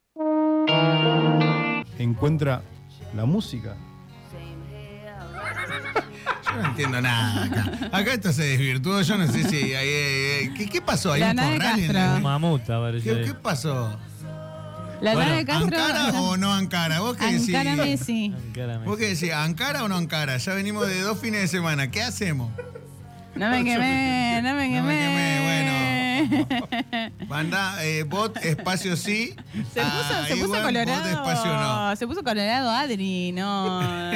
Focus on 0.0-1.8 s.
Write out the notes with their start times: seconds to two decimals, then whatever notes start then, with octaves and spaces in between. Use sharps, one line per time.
0.18 D#4
0.69 D#3 E3 A#4
1.03 F2 E3 A#3
1.41 D4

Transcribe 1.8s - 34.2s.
encuentra la música. Yo no entiendo nada acá. Acá esto se desvirtuó. Yo no sé si. ahí, eh, ¿qué, qué pasó? ¿Hay La un corral en la- Un mamut apareció ¿Qué, ahí. qué pasó? La Bueno, Castro. ¿Ankara o no Ankara? ¿Vos qué decís? Ankara Messi. Ankara Messi. ¿Vos qué decís? ¿Ankara o no Ankara? Ya venimos de dos fines de semana. ¿Qué hacemos? No me quemé, no me No me quemé. Manda eh, bot espacio sí. Se puso, a se puso colorado. Bot espacio no. Se puso colorado Adri, no.